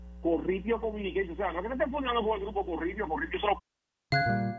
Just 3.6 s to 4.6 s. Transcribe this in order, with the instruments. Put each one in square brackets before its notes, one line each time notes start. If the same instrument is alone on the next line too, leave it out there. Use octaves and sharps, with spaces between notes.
[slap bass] C#3 [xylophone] F5 F#6 G#6
[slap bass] A#2 G3